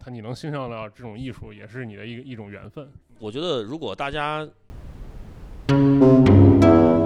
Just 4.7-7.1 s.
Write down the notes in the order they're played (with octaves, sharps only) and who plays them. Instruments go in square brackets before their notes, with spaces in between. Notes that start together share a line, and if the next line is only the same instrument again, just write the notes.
[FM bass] C#3
[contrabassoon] C3
[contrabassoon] C#2 [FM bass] G2
[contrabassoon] E2 [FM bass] E4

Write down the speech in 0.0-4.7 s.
他你能欣赏到这种艺术，也是你的一个一种缘分。我觉得如果大家